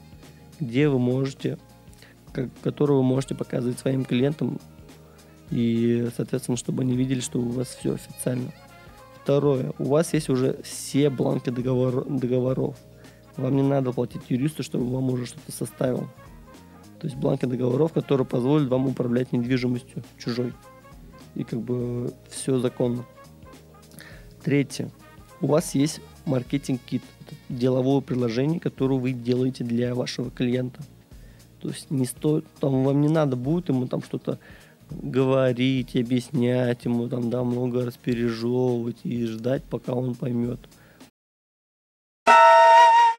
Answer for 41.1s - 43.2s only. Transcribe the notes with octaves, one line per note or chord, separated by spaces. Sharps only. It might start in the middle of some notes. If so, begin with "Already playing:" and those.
E5 F#5 A5 A#5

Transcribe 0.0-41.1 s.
где вы можете, который вы можете показывать своим клиентам и, соответственно, чтобы они видели, что у вас все официально. Второе, у вас есть уже все бланки договор, договоров. Вам не надо платить юристу, чтобы вам уже что-то составил. То есть бланки договоров, которые позволят вам управлять недвижимостью чужой. И как бы все законно. Третье. У вас есть маркетинг-кит деловое приложение, которое вы делаете для вашего клиента. То есть не стоит, там вам не надо будет ему там что-то говорить, объяснять ему там, да, много распережевывать и ждать, пока он поймет.